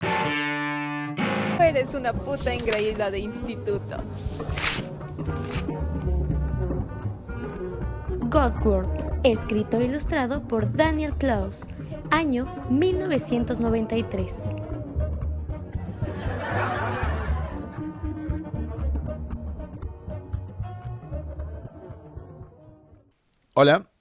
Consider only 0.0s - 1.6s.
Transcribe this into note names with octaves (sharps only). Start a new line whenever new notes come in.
F2 F#3 G4 A#4 D5 A5
D3
F#3 G#3 C4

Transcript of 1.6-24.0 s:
eres una puta engreída de instituto. Ghost World, escrito e ilustrado por Daniel Klaus, año 1993. Hola,